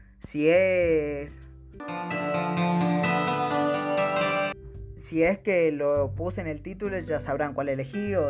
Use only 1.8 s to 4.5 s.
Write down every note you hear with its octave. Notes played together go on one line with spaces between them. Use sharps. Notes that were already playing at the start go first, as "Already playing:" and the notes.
Already playing: B3 D4
F3
D3 E5
F3
F3
D3
B3 E5
B3
D4
G3
G3 E5
G3 C5 D5